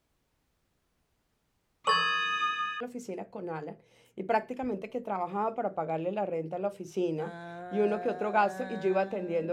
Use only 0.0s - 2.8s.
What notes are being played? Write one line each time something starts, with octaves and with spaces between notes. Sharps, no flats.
A#4 C6 C#6 D#6 G#6 A6 F#7